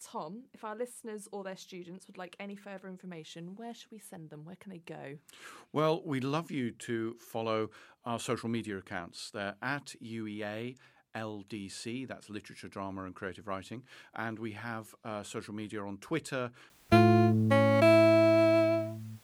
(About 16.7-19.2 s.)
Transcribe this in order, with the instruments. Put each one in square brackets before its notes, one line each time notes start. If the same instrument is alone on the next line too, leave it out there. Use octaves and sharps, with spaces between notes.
[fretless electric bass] A2 [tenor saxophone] F4
[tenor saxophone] C#4
E4